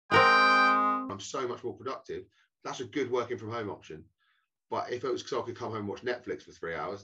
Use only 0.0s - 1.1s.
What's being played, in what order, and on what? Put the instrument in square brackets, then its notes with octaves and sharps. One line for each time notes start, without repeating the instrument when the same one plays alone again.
[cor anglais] G#3 [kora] C4 A#4 F#5 [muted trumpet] G5